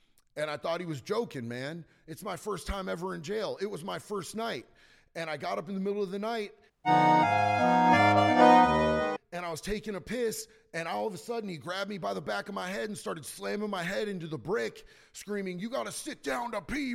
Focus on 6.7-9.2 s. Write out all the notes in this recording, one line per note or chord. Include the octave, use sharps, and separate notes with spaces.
D3 F3 B3 D#4 F#5 A#5
G#2 F5 G#5
F3 B3 D#4
G#2 D5 F5
D5 F5
F3 B3 D#4
B4 D#5
D#2
D#3 G#3